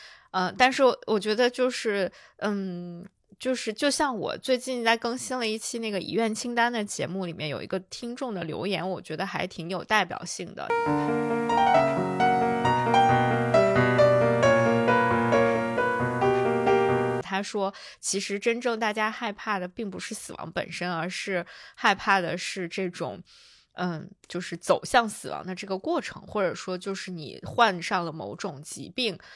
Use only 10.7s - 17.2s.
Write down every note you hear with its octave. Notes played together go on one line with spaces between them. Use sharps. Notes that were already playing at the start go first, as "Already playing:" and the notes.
Already playing: A#4
D3
A#3
A#3
A#3 A#5
G5
F#5
C#3 E5
F#3
A#3 F#5
A#3
B2 A#5
A#3
G5
B2
A#3
G3 E5
B2
B2 D5
A#3
A#2 C#5
A#3
A#3 B4
A#2
A#3 C#5
A#3
A#3 B4
B2
B2 G4
A#3
A#3 G4
B2